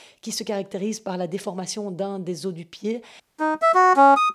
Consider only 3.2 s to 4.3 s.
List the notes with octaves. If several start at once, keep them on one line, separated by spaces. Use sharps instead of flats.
D#4
E5
F#4
C#4
D#6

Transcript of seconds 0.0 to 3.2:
qui se caractérise par la déformation d'un des os du pied.